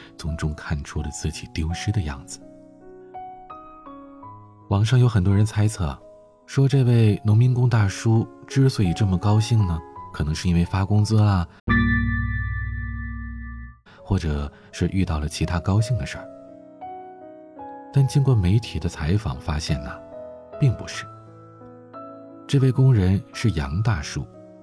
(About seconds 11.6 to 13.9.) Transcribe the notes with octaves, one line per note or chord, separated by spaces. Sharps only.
B1 G2 A#2 D6 A6 B6